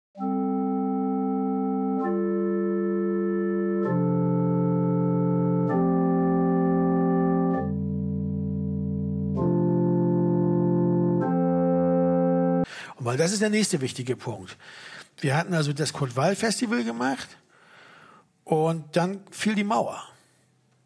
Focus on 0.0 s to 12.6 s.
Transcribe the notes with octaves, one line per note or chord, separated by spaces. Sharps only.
G3 C4 A4
G3 F4 A4 D5
C3 F3 D4 A4
F3 A3 C4 G4 D5
F2 D3 G3
C3 F3 A3 D4 F4
F3 C4 A4 C5